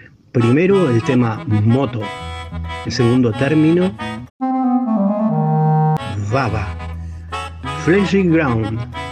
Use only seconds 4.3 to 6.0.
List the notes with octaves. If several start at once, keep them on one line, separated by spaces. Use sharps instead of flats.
C4
C4
B3
A3
G3
G#3
A3
D#3